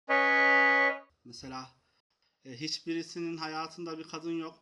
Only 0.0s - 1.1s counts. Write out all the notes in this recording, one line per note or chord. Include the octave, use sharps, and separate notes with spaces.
C#4 B4 C#5 D#5